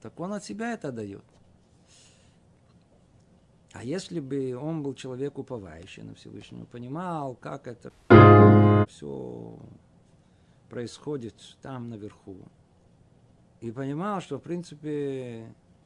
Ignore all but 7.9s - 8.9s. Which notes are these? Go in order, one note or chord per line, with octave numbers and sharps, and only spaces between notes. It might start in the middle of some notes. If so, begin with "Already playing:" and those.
G#2 F4 G#4
G#3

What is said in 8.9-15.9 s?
все происходит там наверху, и понимал, что, в принципе,